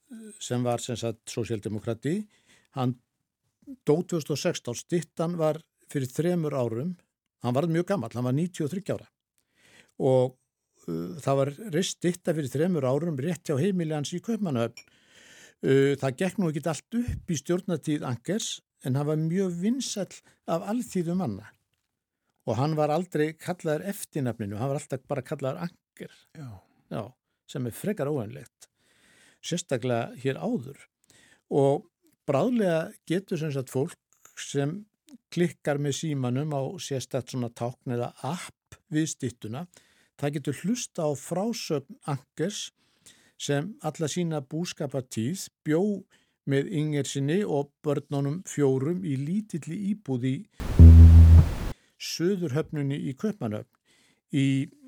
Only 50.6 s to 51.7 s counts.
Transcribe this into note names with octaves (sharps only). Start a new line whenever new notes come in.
E2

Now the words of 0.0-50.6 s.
sem var sem sagt sosialdemokrati hann dó 2016 stittan var fyrir þremur árum hann var mjög gammal, hann var 93 ára og það var reist stitta fyrir þremur árum rétt hjá heimiljans í Kaupmannahöfn. Uh, það gekk nú ekki allt upp í stjórnatíð Angers en hann var mjög vinsall af allþýðu manna. Og hann var aldrei kallaður eftirnafninu, hann var alltaf bara kallaður Anger Já, sem er frekar óænlegt sérstaklega hér áður. Og bráðlega getur sem sagt fólk sem klikkar með símanum á sérstaklega svona tákn eða app við stittuna, það getur hlusta á frásögn Angers sem alla sína búskapartíð bjó með yngir sinni og börnunum fjórum í lítilli íbúð í